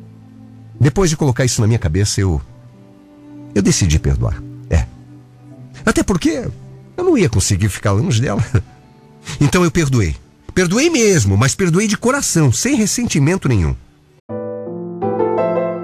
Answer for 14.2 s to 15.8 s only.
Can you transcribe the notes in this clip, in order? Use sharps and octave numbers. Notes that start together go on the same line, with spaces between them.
A2 B4 D5
F3
A2 G4 B4
F4 A4
F3 C5 E5
C5 E5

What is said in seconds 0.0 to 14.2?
Depois de colocar isso na minha cabeça, eu. Eu decidi perdoar. É. Até porque eu não ia conseguir ficar longe dela. Então eu perdoei. Perdoei mesmo, mas perdoei de coração, sem ressentimento nenhum.